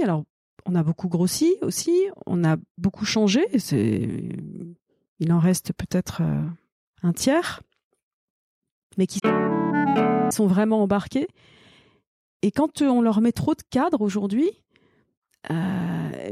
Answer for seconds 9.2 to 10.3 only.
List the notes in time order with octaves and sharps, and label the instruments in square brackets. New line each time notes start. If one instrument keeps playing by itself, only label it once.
[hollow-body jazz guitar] F#2 D3 A3 [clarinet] F#4
[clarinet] E4
D4
C#4
[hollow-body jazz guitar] F#2 D3 A3 [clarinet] B3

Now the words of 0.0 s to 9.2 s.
alors on a beaucoup grossi aussi, on a beaucoup changé. C'est, il en reste peut-être un tiers, mais qui